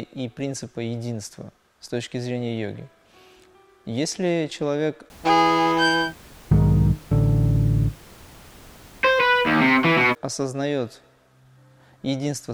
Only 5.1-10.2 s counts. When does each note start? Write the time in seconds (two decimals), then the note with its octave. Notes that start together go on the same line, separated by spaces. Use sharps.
5.25 E3 G#4
5.79 G6
6.51 B1 G#2 D#3
7.11 A1 D3
9.04 C5
9.20 B4
9.46 D#2
9.61 C3
9.85 E3
9.97 B2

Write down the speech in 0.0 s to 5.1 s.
и принципа единства с точки зрения йоги. Если человек